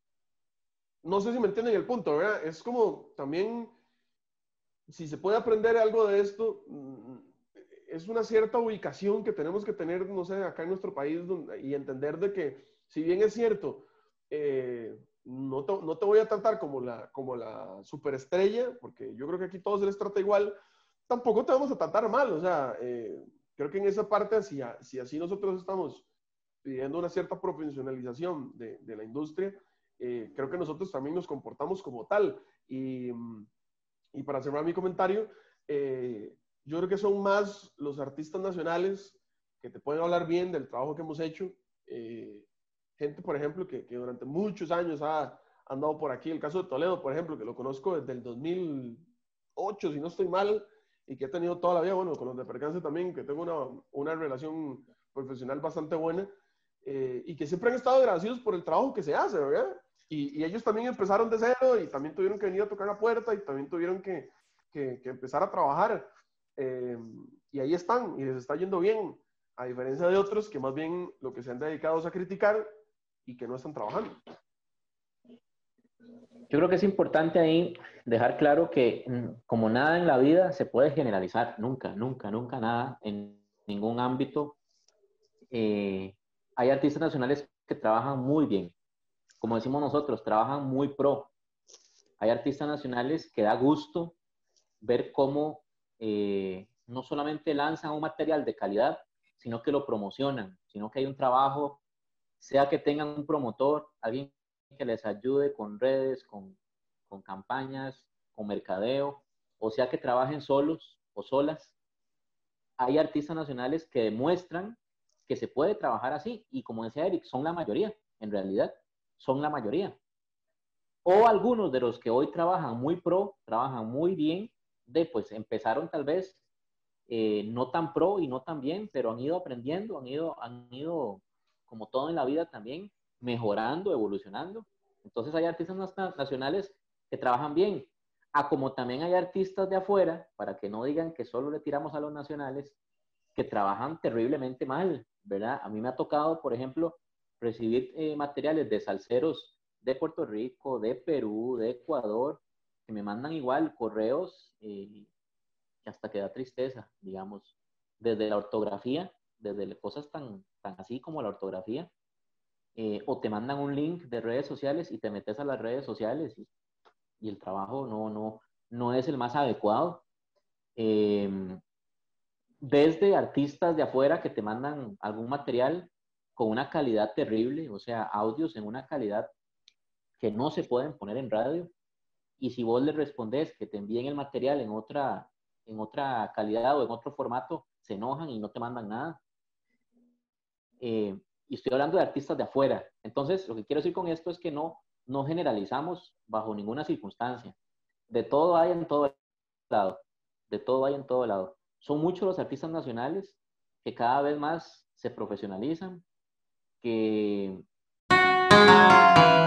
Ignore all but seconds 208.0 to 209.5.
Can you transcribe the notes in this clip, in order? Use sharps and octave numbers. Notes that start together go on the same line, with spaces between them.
F#4
G#3
F#3
F4
E3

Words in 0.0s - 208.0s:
No sé si me entienden el punto, ¿verdad? Es como también, si se puede aprender algo de esto, es una cierta ubicación que tenemos que tener, no sé, acá en nuestro país y entender de que, si bien es cierto, eh, no, te, no, te, voy a tratar como la, como la superestrella, porque yo creo que aquí todos se les trata igual, tampoco te vamos a tratar mal, o sea, eh, creo que en esa parte, si, si, así nosotros estamos pidiendo una cierta profesionalización de, de la industria, eh, creo que nosotros también nos comportamos como tal. Y, y para cerrar mi comentario, yo creo que son más los artistas nacionales que te pueden hablar bien del trabajo que hemos hecho. Eh, gente, por ejemplo, que, que, durante muchos años ha andado por aquí. El caso de Toledo, por ejemplo, que lo conozco desde el 2008, si no estoy mal, y que he tenido toda la vida, bueno, con los de Percance también, que tengo una, una relación profesional bastante buena, eh, y que siempre han estado agradecidos por el trabajo que se hace, ¿verdad? Y, y, ellos también empezaron de cero y también tuvieron que venir a tocar la puerta y también tuvieron que, que, que empezar a trabajar. Eh, y ahí están, y les está yendo bien, a diferencia de otros que más bien lo que se han dedicado es a criticar y que no están trabajando. Yo creo que es importante ahí dejar claro que mm, como nada en la vida se puede generalizar, nunca, nunca, nunca nada en ningún ámbito. Eh, hay artistas nacionales que trabajan muy bien, como decimos nosotros, trabajan muy pro. Hay artistas nacionales que da gusto ver cómo eh, no solamente lanzan un material de calidad, sino que lo promocionan, sino que hay un trabajo, sea que tengan un promotor, alguien que les ayude con redes, con, con campañas, con mercadeo, o sea que trabajen solos o solas. Hay artistas nacionales que demuestran que se puede trabajar así, y como decía Eric, son la mayoría, en realidad, son la mayoría. O algunos de los que hoy trabajan muy pro, trabajan muy bien, de pues empezaron tal vez eh, no tan pro y no tan bien, pero han ido aprendiendo, han ido, han ido, como todo en la vida también, mejorando, evolucionando. Entonces hay artistas nacionales que trabajan bien, a como también hay artistas de afuera, para que no digan que solo le tiramos a los nacionales, que trabajan terriblemente mal, ¿verdad? A mí me ha tocado, por ejemplo, recibir eh, materiales de salseros de Puerto Rico, de Perú, de Ecuador, que me mandan igual correos eh, hasta que da tristeza, digamos, desde la ortografía, desde cosas tan, tan así como la ortografía, eh, o te mandan un link de redes sociales y te metes a las redes sociales y, el trabajo no, no, no es el más adecuado. Em, desde artistas de afuera que te mandan algún material con una calidad terrible, o sea, audios en una calidad que no se pueden poner en radio, y si vos le respondés que te envíen el material en otra, en otra calidad o en otro formato, se enojan y no te mandan nada. Eh, y estoy hablando de artistas de afuera. Entonces, lo que quiero decir con esto es que no, no generalizamos bajo ninguna circunstancia. De todo hay en todo lado. De todo hay en todo lado. Son muchos los artistas nacionales que cada vez más se profesionalizan, que